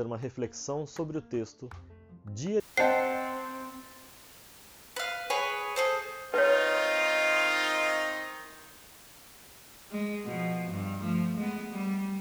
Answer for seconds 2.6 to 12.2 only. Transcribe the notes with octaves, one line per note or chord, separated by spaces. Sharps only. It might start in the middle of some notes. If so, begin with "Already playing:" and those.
C4 C5 D#5 F#5 G5 A5 C7
B4 F5
G#4 B4 C#5 G#5
G#4 A4 C5
D#3 C4 D#4 F4 B4 C#5
G#3
B2 F3
G2
F3 A3
G#3 B3
G3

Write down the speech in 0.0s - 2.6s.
uma reflexão sobre o texto Dia